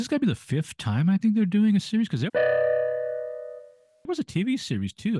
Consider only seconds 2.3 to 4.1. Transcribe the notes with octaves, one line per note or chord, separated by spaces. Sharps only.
B4 D5 D#5